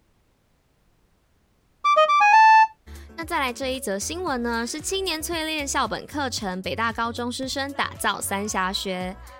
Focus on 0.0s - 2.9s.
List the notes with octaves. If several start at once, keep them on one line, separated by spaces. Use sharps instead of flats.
D6
D#5
D6
G#5
A5